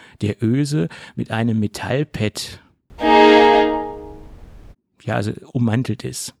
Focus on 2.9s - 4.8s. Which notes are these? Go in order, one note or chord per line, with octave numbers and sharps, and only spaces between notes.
A#3 D#4 G#4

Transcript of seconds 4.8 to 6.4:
ja, also ummantelt ist.